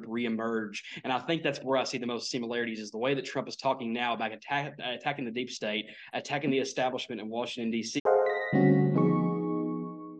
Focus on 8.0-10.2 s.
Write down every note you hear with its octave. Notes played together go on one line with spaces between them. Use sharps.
G#4 A4 C5 D#5 F5 F#5
A#6 B6
D3 G3 A3 C4 C#4 F#4
F3 B3 D#4 G#4 C#6